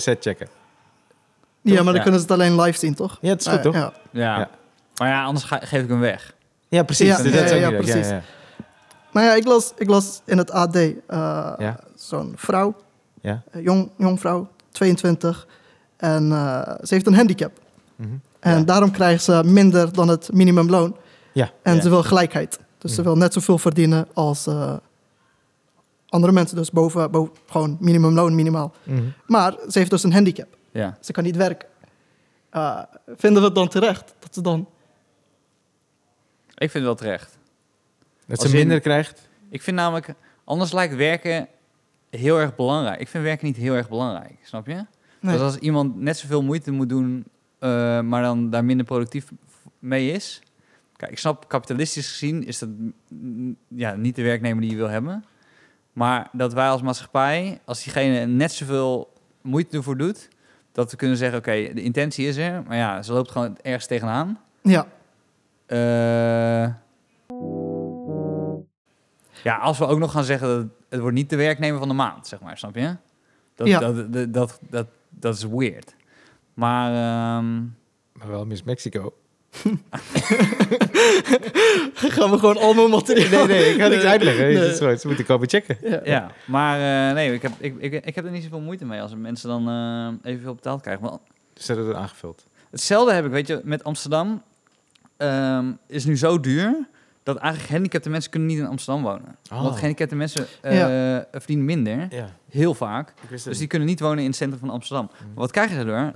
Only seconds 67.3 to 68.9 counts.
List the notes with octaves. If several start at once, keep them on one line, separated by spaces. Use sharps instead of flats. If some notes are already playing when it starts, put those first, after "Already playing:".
Already playing: B3
G2 E3 G3
G2 D#3 F#3